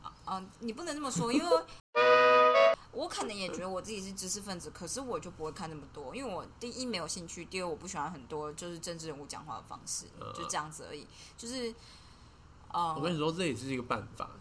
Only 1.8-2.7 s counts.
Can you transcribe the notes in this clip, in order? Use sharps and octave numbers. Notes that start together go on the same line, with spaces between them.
B4 D#5
C#5 E5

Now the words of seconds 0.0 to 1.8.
啊、你不能这么说，因为